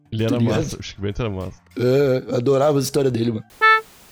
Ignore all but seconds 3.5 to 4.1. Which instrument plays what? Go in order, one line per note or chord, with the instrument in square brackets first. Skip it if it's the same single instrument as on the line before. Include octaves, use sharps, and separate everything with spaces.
[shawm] A4